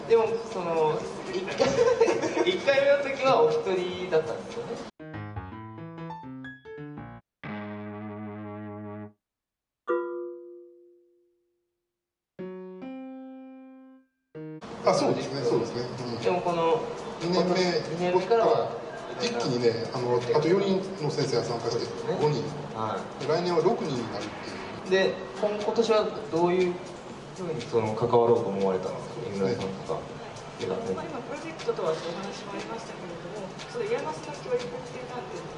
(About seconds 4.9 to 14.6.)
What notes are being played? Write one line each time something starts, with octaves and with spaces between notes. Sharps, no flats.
D#3
G#2
F#2
A2
E3
E3
A5
C3
G#6
A4
D3
A#1
D#2 G#2
F4 B4 D6 D#6
F#3
C4
D#3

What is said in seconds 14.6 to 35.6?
あそうですねそうですね、うん。でもこの 2年目2年目からは 一気にねあのあと4人の先生が参加して5人。は 来年は6人になるっていう。いで今今年はどういうふうにその関わろうと思われたんですか井村さんとか 今プロジェクトとはお話もありましたけれども、その IAMAS の教育っていう観点